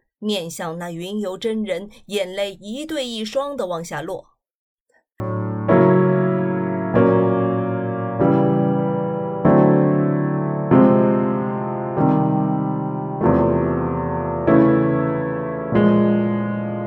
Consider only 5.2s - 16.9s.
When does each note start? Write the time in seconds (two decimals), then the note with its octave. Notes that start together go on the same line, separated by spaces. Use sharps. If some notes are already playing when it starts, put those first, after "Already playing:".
Already playing: A2 F#3 D4
5.68 C#3 F#3 A#3 C#4 E4
6.94 A#2 F#3 A#3 C#4
8.19 C#3 E3 G3
9.45 D3 F#3 A3 C4 E4
10.71 C3 F3 G#3 C4
11.97 C3 D#3 G3
13.21 E2 C3 F3 A3
14.47 C#3 E3 A3 C#4 E4
15.72 A#2 F3 G#3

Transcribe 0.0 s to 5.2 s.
面向那云游真人，眼泪一对一双的往下落。